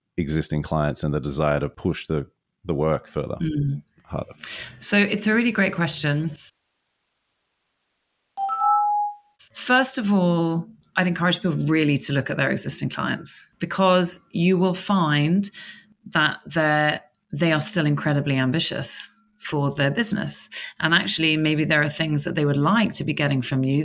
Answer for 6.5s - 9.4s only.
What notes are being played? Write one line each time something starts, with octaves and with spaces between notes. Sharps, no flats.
G5
E6
G#5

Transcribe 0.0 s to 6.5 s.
existing clients and the desire to push the the work further mm. harder? So it's a really great question.